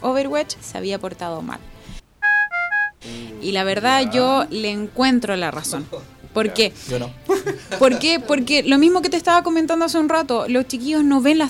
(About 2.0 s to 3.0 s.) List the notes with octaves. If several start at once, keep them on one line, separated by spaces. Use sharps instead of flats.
G#5
F5
G#5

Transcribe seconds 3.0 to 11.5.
Y la verdad yo le encuentro la razón. ¿Por qué? Yo no. ¿Por qué? Porque lo mismo que te estaba comentando hace un rato, los chiquillos no ven las